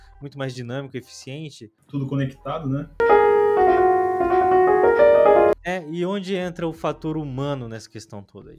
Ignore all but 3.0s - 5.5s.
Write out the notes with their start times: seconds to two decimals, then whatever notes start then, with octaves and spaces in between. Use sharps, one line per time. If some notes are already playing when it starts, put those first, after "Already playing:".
Already playing: A#4
3.10 G#4
3.57 F#4
3.67 F4
3.77 F#4
4.20 F4
4.30 F#4
4.41 F#4
4.51 F#4
4.67 G#4
4.83 A#4
4.99 D5
5.15 D#5
5.25 G#4
5.36 F4